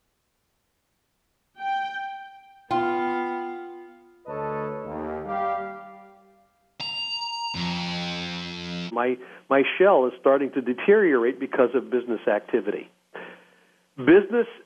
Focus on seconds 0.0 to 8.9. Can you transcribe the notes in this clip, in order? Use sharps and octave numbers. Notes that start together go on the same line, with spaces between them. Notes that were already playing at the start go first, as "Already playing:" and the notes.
G5
B3 F4 F5 G5
D2 A4 B4 C#5 D#5 A5
D#2
G3 G4 F5
A#5
F2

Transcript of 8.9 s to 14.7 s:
my, my shell is starting to deteriorate because of business activity. Business